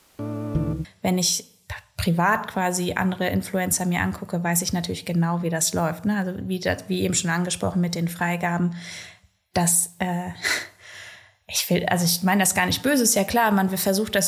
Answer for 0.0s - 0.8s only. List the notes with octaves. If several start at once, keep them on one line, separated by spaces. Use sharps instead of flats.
A2 D4
C#2 D#3 E3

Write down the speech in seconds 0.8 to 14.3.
wenn ich privat quasi andere Influencer mir angucke, weiß ich natürlich genau, wie das läuft. Ne? Also wie, das, wie eben schon angesprochen mit den Freigaben, dass äh, ich will, also ich meine das gar nicht böse, ist ja klar, man versucht das